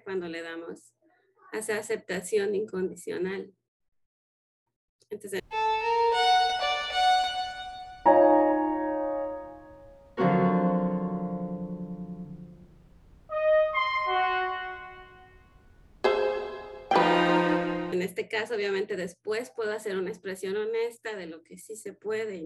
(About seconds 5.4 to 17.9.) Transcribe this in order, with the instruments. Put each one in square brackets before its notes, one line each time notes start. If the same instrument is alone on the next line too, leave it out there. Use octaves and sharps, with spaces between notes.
[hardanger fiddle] A4
A#4
F#5
D5
F#5
[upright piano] D#4 F4 C#5 G#5 A#5
[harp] D3 F3 F#3 C4 F#4 A#4
[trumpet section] D#5
C6
F#4
[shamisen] G#4 C5 E5
[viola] F3 D#4 [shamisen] B4 G5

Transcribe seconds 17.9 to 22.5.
en este caso, obviamente, después puedo hacer una expresión honesta de lo que sí se puede y